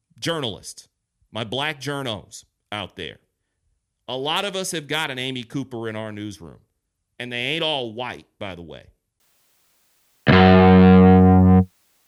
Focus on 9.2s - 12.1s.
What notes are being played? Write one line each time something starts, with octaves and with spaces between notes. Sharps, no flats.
C#2 F#2